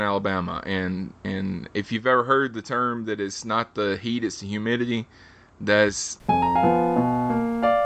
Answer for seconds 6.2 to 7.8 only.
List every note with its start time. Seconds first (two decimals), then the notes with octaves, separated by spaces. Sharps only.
6.29 F2 G#5
6.42 A#5
6.55 F5 G#5
6.63 F3 B3
6.96 B2
7.29 A#3
7.63 D5 F5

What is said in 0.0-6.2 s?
Alabama, and and if you've ever heard the term that it's not the heat, it's the humidity, that's